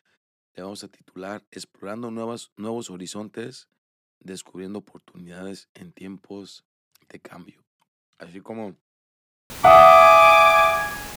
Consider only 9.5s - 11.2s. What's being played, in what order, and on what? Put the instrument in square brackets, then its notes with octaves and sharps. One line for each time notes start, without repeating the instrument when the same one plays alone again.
[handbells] E5 D#6 [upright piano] F#5 [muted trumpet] G#5 [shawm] D6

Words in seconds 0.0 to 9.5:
Le vamos a titular Explorando nuevas, nuevos horizontes, descubriendo oportunidades en tiempos de cambio. Así como